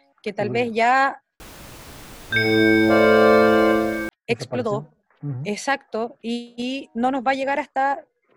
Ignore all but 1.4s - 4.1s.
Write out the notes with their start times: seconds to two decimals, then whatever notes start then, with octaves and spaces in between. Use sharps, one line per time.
2.32 A2 G6 C#7
2.89 C5 D5 F5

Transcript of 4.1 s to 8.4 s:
explotó. Exacto, y, no nos va a llegar hasta,